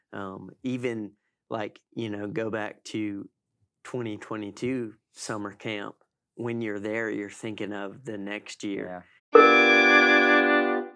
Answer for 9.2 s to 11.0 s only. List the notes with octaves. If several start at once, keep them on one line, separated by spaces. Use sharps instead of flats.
B3 D4 F4 G4 A#4 D6 G#6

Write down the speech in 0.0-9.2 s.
Um, even like you know, go back to 2022 summer camp. When you're there, you're thinking of the next year,